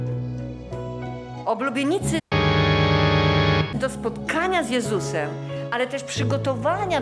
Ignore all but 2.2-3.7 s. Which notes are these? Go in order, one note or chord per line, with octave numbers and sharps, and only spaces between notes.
D2 G2 D#3 G#4 C#5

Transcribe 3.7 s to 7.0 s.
do spotkania z Jezusem, ale też przygotowania